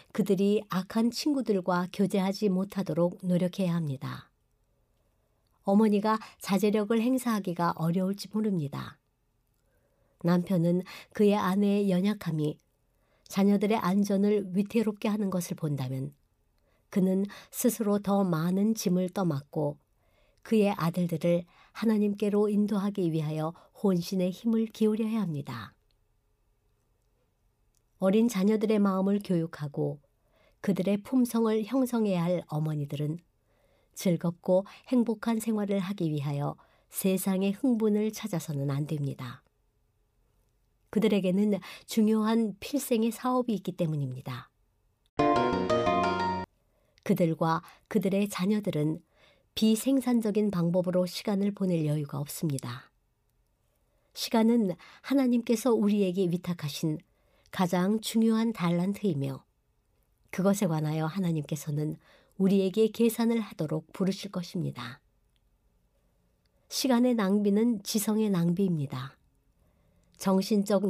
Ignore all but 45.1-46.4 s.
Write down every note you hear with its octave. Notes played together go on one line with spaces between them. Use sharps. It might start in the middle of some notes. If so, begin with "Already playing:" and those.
D3 F4
B2 A#4
F#2 A#5
A#2 D#5
F#2 F4
A#4
A#5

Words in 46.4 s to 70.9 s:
그들과 그들의 자녀들은 비생산적인 방법으로 시간을 보낼 여유가 없습니다. 시간은 하나님께서 우리에게 위탁하신 가장 중요한 달란트이며 그것에 관하여 하나님께서는 우리에게 계산을 하도록 부르실 것입니다. 시간의 낭비는 지성의 낭비입니다. 정신적